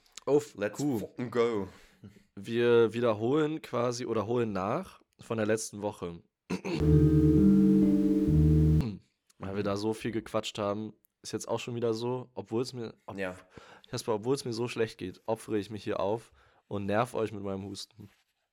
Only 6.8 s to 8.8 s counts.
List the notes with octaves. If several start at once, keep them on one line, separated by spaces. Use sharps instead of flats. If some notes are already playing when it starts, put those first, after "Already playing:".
Already playing: D#2 D4 D#4 F4 A4
D3 D#4 G4
G3
D4
D#2